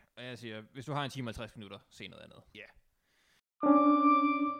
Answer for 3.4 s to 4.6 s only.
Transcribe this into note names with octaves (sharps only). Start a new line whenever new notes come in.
C#4 D4 D6